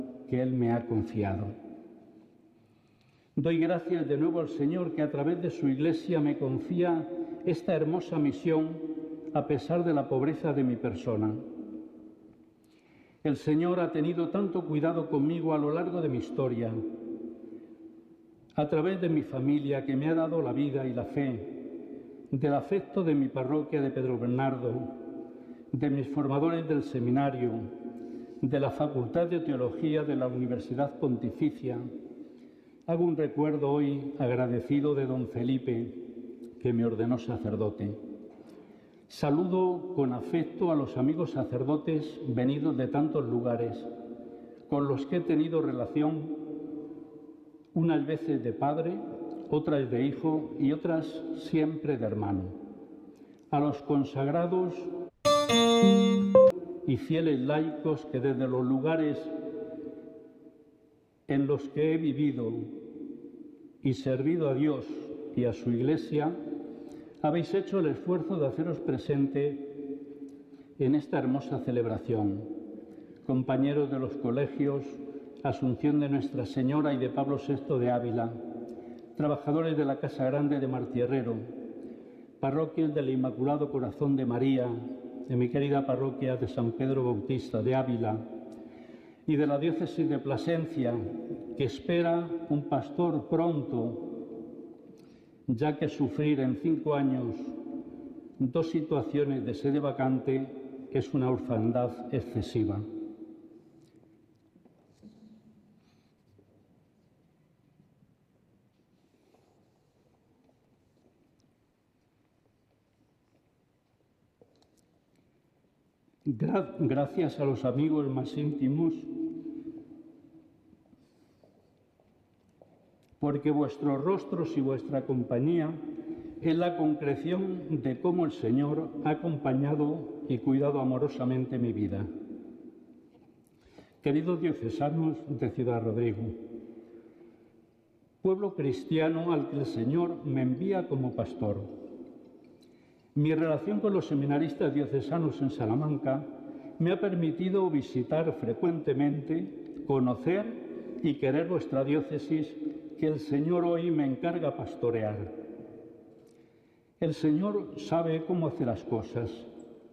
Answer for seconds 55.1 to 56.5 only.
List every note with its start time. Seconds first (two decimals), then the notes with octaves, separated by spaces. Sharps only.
55.25 D4
55.49 A#3
55.82 G3
56.35 C5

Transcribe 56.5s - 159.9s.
y fieles laicos que desde los lugares en los que he vivido y servido a Dios y a su Iglesia, habéis hecho el esfuerzo de haceros presente en esta hermosa celebración. Compañeros de los colegios Asunción de Nuestra Señora y de Pablo VI de Ávila, trabajadores de la Casa Grande de Martierrero, parroquias del Inmaculado Corazón de María, de mi querida parroquia de San Pedro Bautista de Ávila y de la diócesis de Plasencia, que espera un pastor pronto, ya que sufrir en cinco años dos situaciones de sede vacante es una orfandad excesiva. gracias a los amigos más íntimos, porque vuestros rostros y vuestra compañía es la concreción de cómo el Señor ha acompañado y cuidado amorosamente mi vida. Queridos diocesanos de Ciudad Rodrigo, pueblo cristiano al que el Señor me envía como pastor, mi relación con los seminaristas diocesanos en Salamanca me ha permitido visitar frecuentemente, conocer y querer vuestra diócesis que el Señor hoy me encarga pastorear. El Señor sabe cómo hacer las cosas.